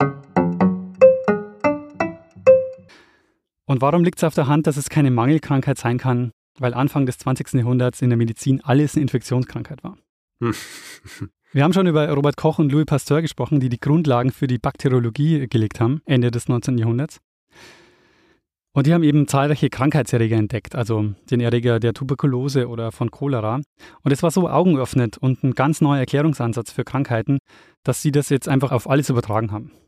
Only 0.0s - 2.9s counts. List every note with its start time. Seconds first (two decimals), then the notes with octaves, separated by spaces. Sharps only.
0.01 C#3
0.37 F2
0.61 F#2
1.02 C5
1.28 G#3
1.64 D4
2.01 E4
2.47 C5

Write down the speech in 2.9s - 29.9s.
Und warum liegt es auf der Hand, dass es keine Mangelkrankheit sein kann? Weil Anfang des 20. Jahrhunderts in der Medizin alles eine Infektionskrankheit war. Wir haben schon über Robert Koch und Louis Pasteur gesprochen, die die Grundlagen für die Bakteriologie gelegt haben, Ende des 19. Jahrhunderts. Und die haben eben zahlreiche Krankheitserreger entdeckt, also den Erreger der Tuberkulose oder von Cholera. Und es war so augenöffnend und ein ganz neuer Erklärungsansatz für Krankheiten, dass sie das jetzt einfach auf alles übertragen haben.